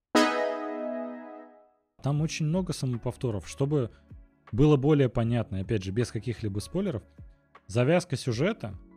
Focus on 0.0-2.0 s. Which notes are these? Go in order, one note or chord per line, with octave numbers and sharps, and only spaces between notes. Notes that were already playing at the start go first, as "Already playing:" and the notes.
B3 D#4 G#4 D#5 E5